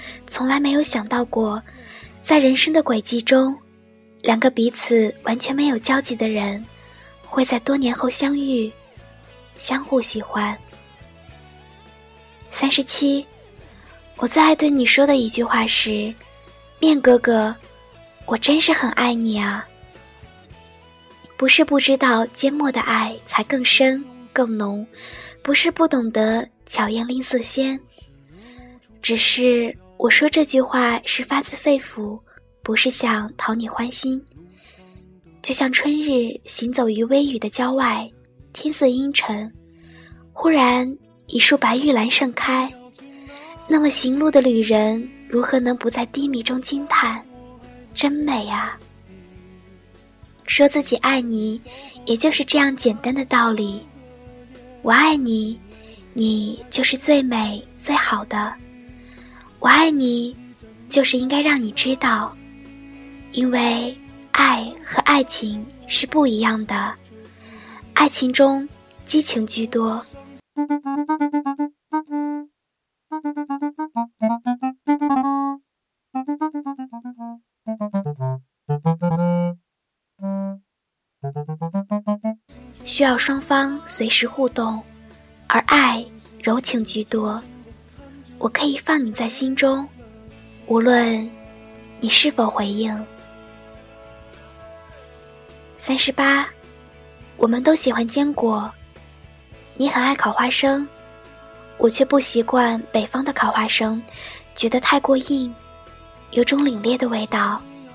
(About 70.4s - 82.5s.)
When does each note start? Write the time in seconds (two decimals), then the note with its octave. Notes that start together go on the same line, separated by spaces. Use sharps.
70.58 D4
70.70 D4
70.86 C#4
70.96 D4
71.09 D#4
71.21 D4
71.33 D4
71.46 C#4
71.59 D4
71.93 D#4
72.10 D4
73.12 D#4
73.25 D4
73.37 D4
73.50 C#4
73.62 D4
73.79 D#4
73.96 A#3
74.22 A3
74.29 A#3
74.47 B3
74.63 C4
74.88 D4
75.01 D4
75.10 C#4
75.16 C4
75.23 C#4
76.15 C4
76.28 D4
76.41 D#4
76.54 D4
76.66 C#4
76.79 C4
76.92 A#3
77.05 B3
77.17 A#3
77.68 A3
77.81 G#3
77.94 G3
78.05 D3
78.18 C3
78.70 D3
78.86 E3
79.03 F3
79.10 E3
79.17 F3
80.22 G3
81.24 C#3
81.36 D3
81.48 D#3
81.62 E3
81.74 G3
81.91 G#3
82.08 G#3
82.24 A3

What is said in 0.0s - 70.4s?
从来没有想到过，在人生的轨迹中，两个彼此完全没有交集的人，会在多年后相遇，相互喜欢。三十七，我最爱对你说的一句话是：“面哥哥，我真是很爱你啊。”不是不知道缄默的爱才更深更浓，不是不懂得巧言令色先，只是我说这句话是发自肺腑，不是想讨你欢心。就像春日行走于微雨的郊外，天色阴沉，忽然。一束白玉兰盛开，那么行路的旅人如何能不在低迷中惊叹？真美啊！说自己爱你，也就是这样简单的道理。我爱你，你就是最美最好的。我爱你，就是应该让你知道，因为爱和爱情是不一样的。爱情中激情居多。